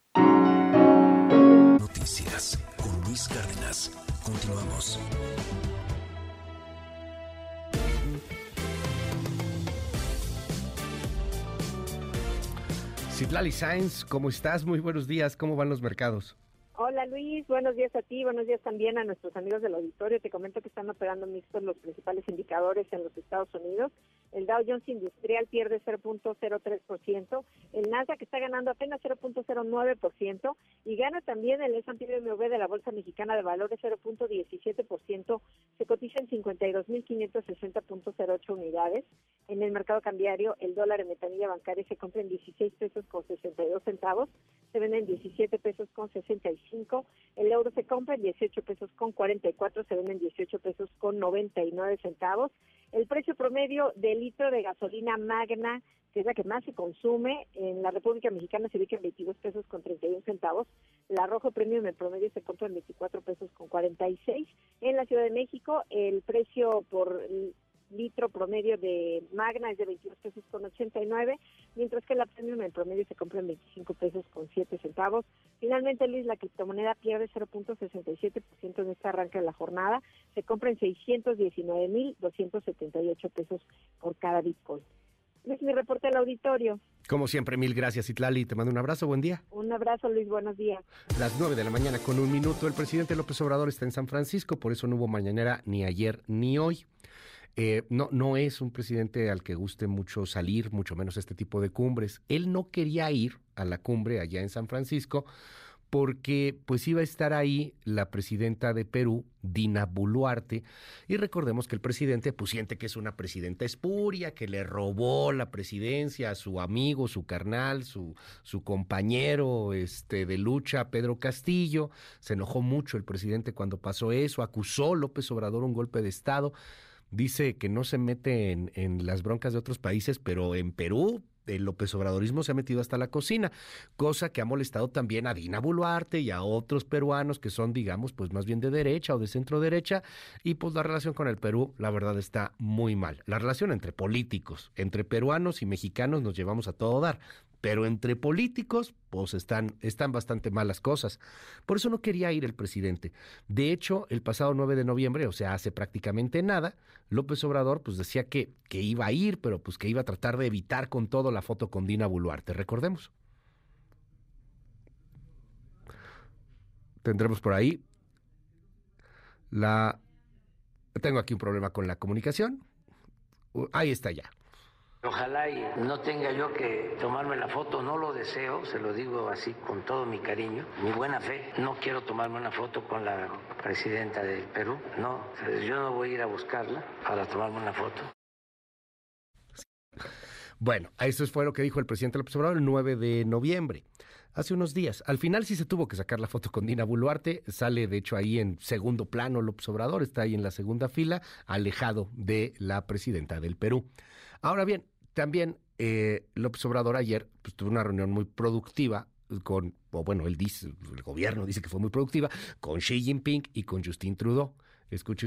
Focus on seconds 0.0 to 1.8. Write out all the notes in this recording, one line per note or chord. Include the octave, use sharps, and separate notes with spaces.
G#2 F#3 C#4 A#5
F#5
G#2 F#3 C#4 D#5
C#3 F#3 A#3 C#4 C#5
A#4